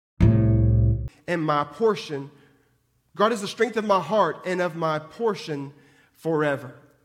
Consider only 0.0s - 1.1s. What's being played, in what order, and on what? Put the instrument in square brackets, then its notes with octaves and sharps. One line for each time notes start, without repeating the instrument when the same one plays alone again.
[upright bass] C2 A2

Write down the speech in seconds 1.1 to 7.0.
and my portion God is the strength of my heart and of my portion forever.